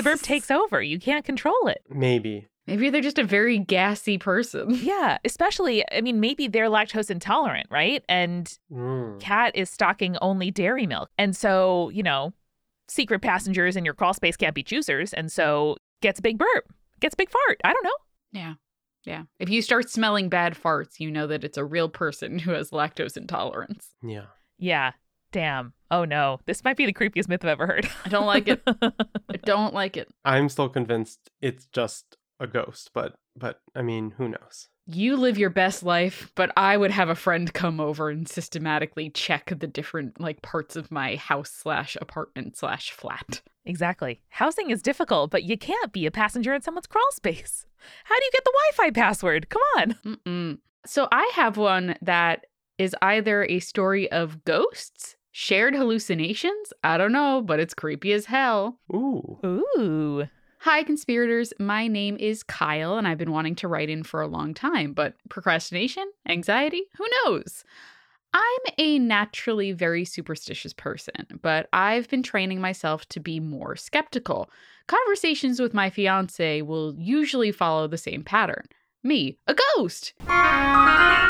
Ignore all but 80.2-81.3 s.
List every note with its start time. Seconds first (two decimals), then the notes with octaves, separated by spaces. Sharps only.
80.29 F4 C#6
80.43 D#4
80.52 C#4
80.74 C#4 D#6
80.86 D#4 F6
80.97 F4 F#6
81.09 F#4 F6